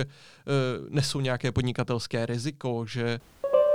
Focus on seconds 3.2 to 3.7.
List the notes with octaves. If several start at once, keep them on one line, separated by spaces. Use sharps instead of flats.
C#5
C5 D5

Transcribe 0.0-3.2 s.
eh, nesou nějaké podnikatelské riziko, že